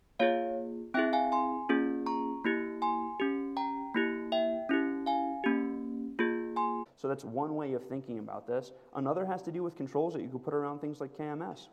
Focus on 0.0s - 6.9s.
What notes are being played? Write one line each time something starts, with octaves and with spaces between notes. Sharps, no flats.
A#3 F4 G#4 C#5 F5
C4 E4 G#4 E5 G5
F5 G#5
G#5 C6
A#3 C#4 F4 G#4
A#5 C#6
A#3 E4 G4
G#5 C6
C#4 G4
G5 A#5
A#3 E4 G4
E5 G5
C#4 E4 G4
F5 G#5
A#3 C#4 G4
A#3 F4 G#4
G#5 C6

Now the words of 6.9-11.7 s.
So that's one way of thinking about this. Another has to do with controls that you can put around things like KMS.